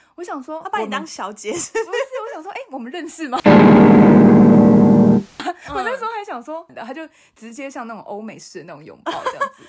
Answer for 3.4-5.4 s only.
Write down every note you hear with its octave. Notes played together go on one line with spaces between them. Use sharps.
E2 A#2 D#3 G3 G#3 D4